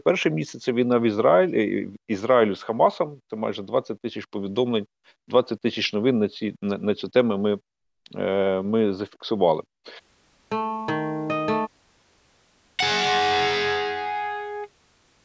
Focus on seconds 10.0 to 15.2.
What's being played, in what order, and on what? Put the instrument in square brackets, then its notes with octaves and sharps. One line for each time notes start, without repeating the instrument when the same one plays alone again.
[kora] A3
D#3
D#5
A3
[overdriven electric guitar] G#4 F#5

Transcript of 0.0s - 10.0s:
Перше місце це війна в Ізраїлі е, Ізраїлю з Хамасом. Це майже 20 тисяч повідомлень, 20 тисяч новин на ці на, на цю тему. Ми, е, ми зафіксували.